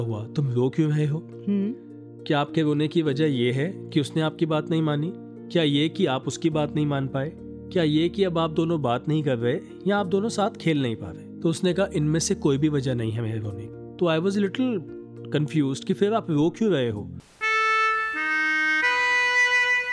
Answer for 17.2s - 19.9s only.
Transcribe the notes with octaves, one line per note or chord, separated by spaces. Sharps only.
A4
D#4
B4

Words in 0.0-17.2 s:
हुआ तुम रो क्यों रहे हो? हम्म। क्या आपके रोने की वजह ये है कि उसने आपकी बात नहीं मानी? क्या ये कि आप उसकी बात नहीं मान पाए? क्या ये कि अब आप दोनों बात नहीं कर रहे या आप दोनों साथ खेल नहीं पा रहे? तो उसने कहा इनमें से कोई भी वजह नहीं है मेरे रोने की। तो आई वॉज़ लिटिल कंफ्यूज कि फिर आप रो क्यों रहे हो?